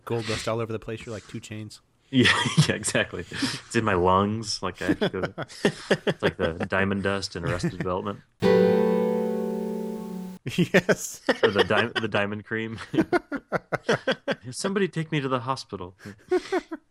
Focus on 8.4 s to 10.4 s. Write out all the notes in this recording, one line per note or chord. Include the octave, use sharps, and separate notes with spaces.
F#3 A3 G4 B4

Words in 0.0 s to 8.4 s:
Gold dust all over the place. You're like two chains. Yeah, yeah, exactly. It's in my lungs. Like I have to go, it's like the diamond dust in Arrested Development,